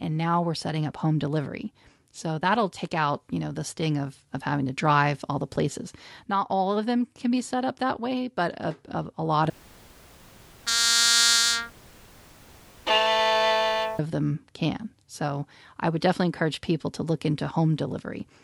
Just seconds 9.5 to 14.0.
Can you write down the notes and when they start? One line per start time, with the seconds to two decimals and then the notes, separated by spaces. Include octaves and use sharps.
10.68 A#3
12.87 A3 B4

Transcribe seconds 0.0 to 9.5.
And now we're setting up home delivery. So that'll take out, you know, the sting of, of having to drive all the places. Not all of them can be set up that way, but a, a, a lot